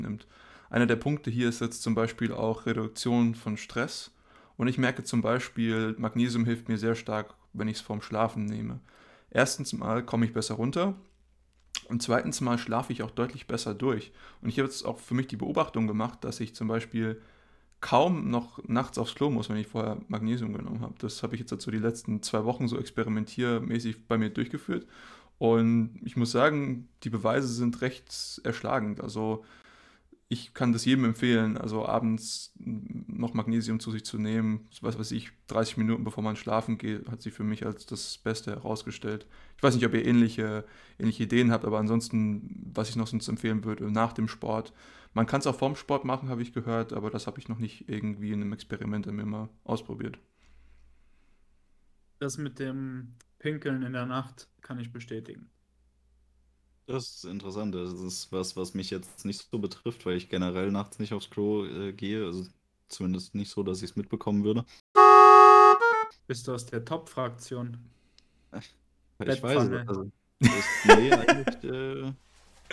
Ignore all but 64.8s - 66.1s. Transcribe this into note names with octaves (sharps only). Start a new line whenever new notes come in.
F#4 G#4
A#4
A4